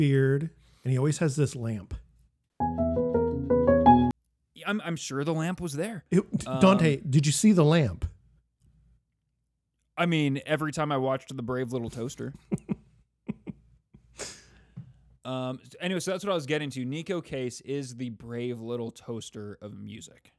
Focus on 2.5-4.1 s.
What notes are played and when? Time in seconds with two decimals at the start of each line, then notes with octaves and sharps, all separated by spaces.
2.60 E2 G#5
2.78 E2 E5
2.96 E2 B4
3.14 E2 A#4
3.32 C#3
3.50 E2 B4
3.67 E2 C#5
3.86 B2 G#5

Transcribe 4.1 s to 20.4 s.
I'm, I'm sure the lamp was there. It- Um, Dante, did you see the lamp? i mean every time i watched the brave little toaster um anyway so that's what i was getting to. Neko case is the brave little toaster of music.